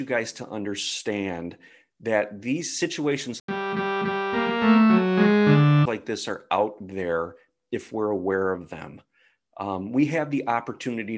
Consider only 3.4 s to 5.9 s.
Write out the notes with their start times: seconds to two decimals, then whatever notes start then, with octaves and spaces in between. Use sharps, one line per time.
3.48 G3
3.76 G3
4.05 G3
4.33 A#3
4.62 A3
4.89 F#3
5.17 G#3
5.47 D3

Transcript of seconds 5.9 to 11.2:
like this are out there if we're aware of them. Um, we have the opportunity